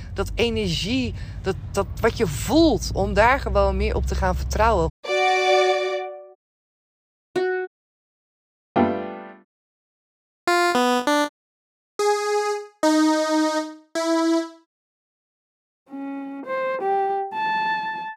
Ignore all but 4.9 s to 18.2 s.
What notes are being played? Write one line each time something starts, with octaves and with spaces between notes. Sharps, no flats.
F#4 D5
F#4
G3 A3 B3 D4 F4 G5
F4
B3
D4
G#4
D#4
E4
C#4
C5
G4
A5